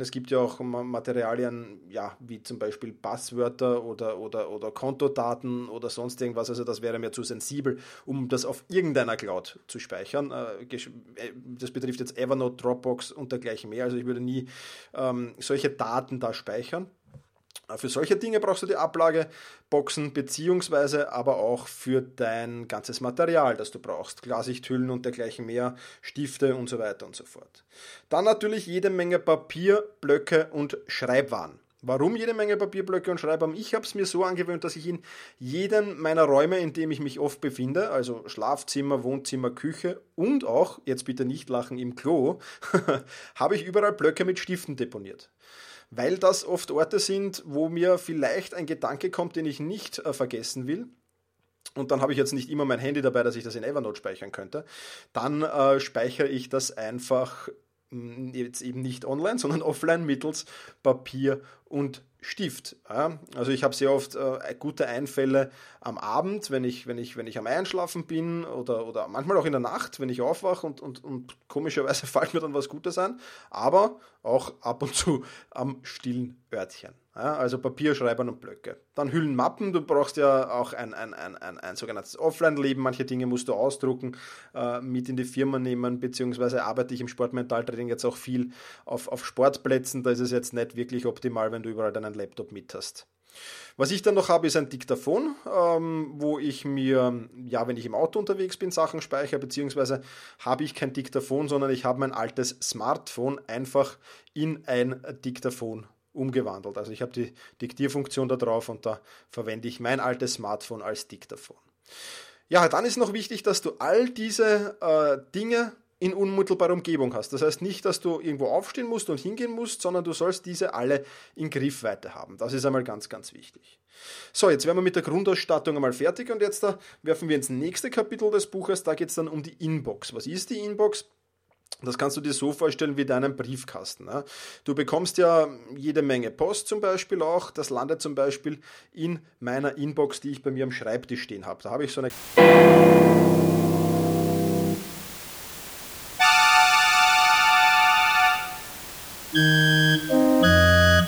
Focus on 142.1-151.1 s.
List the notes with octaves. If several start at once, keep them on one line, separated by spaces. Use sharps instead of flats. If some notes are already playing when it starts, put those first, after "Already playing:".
G2 E3 F4 B4
F#5 A5 D6 D#6 F6
D#3 G6 G#6
C4 D#4
F2 D#5 F#6 G#6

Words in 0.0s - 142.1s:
es gibt ja auch Materialien, ja, wie zum Beispiel Passwörter oder, oder, oder Kontodaten oder sonst irgendwas, also das wäre mir zu sensibel, um das auf irgendeiner Cloud zu speichern. Äh, äh, das betrifft jetzt Evernote, Dropbox und dergleichen mehr, also ich würde nie ähm, solche Daten da speichern. Für solche Dinge brauchst du die Ablageboxen, beziehungsweise aber auch für dein ganzes Material, das du brauchst. Glasichthüllen und dergleichen mehr, Stifte und so weiter und so fort. Dann natürlich jede Menge Papier, Blöcke und Schreibwaren. Warum jede Menge Papierblöcke und Schreibwaren? Ich habe es mir so angewöhnt, dass ich in jedem meiner Räume, in dem ich mich oft befinde, also Schlafzimmer, Wohnzimmer, Küche und auch, jetzt bitte nicht lachen, im Klo, habe ich überall Blöcke mit Stiften deponiert weil das oft Orte sind, wo mir vielleicht ein Gedanke kommt, den ich nicht äh, vergessen will. Und dann habe ich jetzt nicht immer mein Handy dabei, dass ich das in Evernote speichern könnte. Dann äh, speichere ich das einfach hm, jetzt eben nicht online, sondern offline mittels Papier und Stift. Ja, also ich habe sehr oft äh, gute Einfälle am Abend, wenn ich, wenn ich, wenn ich am Einschlafen bin oder, oder manchmal auch in der Nacht, wenn ich aufwache und, und, und komischerweise fällt mir dann was Gutes ein, aber auch ab und zu am stillen Örtchen. Ja, also Papier, Schreibern und Blöcke. Dann Hüllen, Mappen. Du brauchst ja auch ein, ein, ein, ein, ein sogenanntes Offline-Leben. Manche Dinge musst du ausdrucken, äh, mit in die Firma nehmen, beziehungsweise arbeite ich im Sportmentaltraining jetzt auch viel auf, auf Sportplätzen. Da ist es jetzt nicht wirklich optimal, wenn du überall deinen Laptop mit hast. Was ich dann noch habe, ist ein Diktaphon, ähm, wo ich mir, ja, wenn ich im Auto unterwegs bin, Sachen speichere, beziehungsweise habe ich kein Diktaphon, sondern ich habe mein altes Smartphone einfach in ein Diktaphon umgewandelt. Also ich habe die Diktierfunktion da drauf und da verwende ich mein altes Smartphone als Diktaphon. Ja, dann ist noch wichtig, dass du all diese äh, Dinge in unmittelbarer Umgebung hast. Das heißt nicht, dass du irgendwo aufstehen musst und hingehen musst, sondern du sollst diese alle in Griffweite haben. Das ist einmal ganz, ganz wichtig. So, jetzt wären wir mit der Grundausstattung einmal fertig und jetzt da werfen wir ins nächste Kapitel des Buches. Da geht es dann um die Inbox. Was ist die Inbox? Das kannst du dir so vorstellen wie deinen Briefkasten. Du bekommst ja jede Menge Post zum Beispiel auch. Das landet zum Beispiel in meiner Inbox, die ich bei mir am Schreibtisch stehen habe. Da habe ich so eine